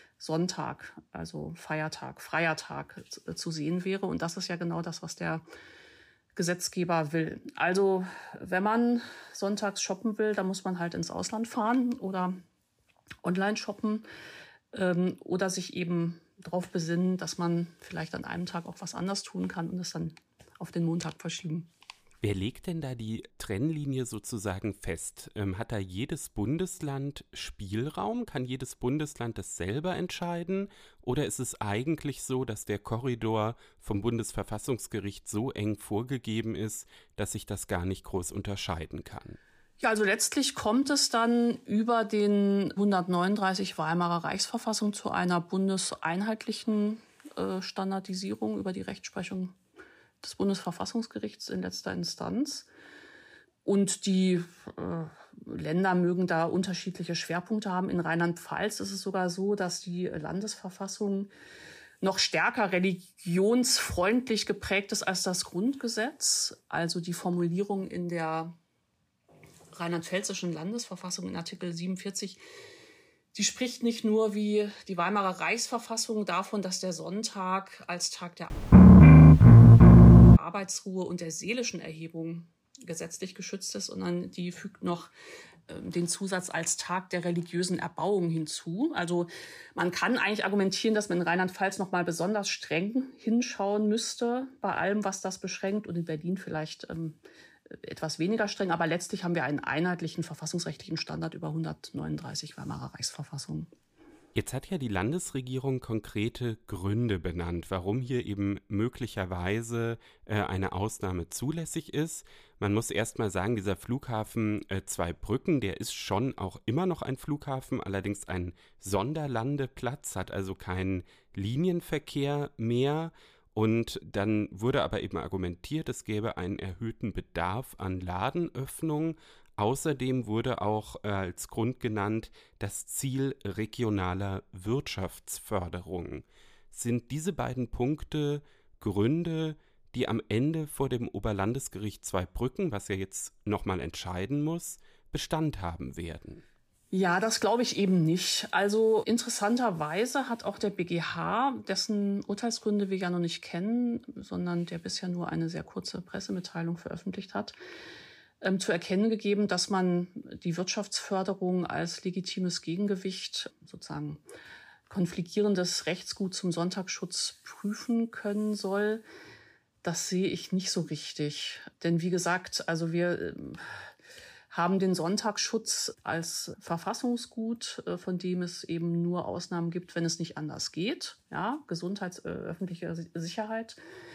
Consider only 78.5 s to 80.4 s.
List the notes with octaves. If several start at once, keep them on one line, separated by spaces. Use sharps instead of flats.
B1 E2 F#3 A3
D#2 D#3 F#3 C4
A1 A#2
C2 A#2 F3